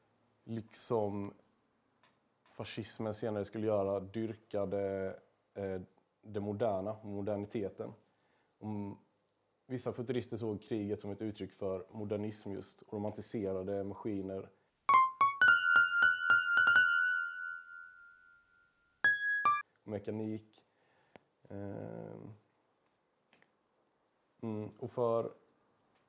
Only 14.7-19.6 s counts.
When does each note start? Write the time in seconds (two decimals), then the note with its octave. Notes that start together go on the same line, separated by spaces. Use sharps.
14.89 C#6
14.94 C6
15.21 C#6
15.41 F#6
15.48 F6
15.76 F6
16.03 F#6
16.30 F6
16.57 F#6
16.67 F6
16.76 F#6
19.04 G#6
19.45 D6